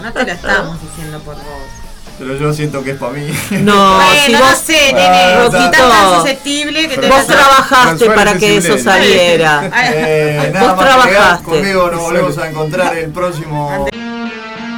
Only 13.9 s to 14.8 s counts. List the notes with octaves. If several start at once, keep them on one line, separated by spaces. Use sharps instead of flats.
A#3
A3
A#3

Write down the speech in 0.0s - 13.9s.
No te lo estamos diciendo por vos. Pero yo siento que es para mí. No, Bueno, si no vos, sé, nene. Tan susceptible que te vos trabajaste para que eso saliera. Eh, nada Vos más trabajaste. conmigo nos volvemos a encontrar el próximo.